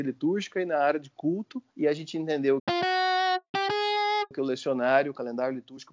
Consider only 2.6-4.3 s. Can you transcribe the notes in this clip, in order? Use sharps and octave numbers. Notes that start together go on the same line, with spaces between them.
F4
F#4
G4
G#4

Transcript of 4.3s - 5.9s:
que o lecionário, o calendário litúrgico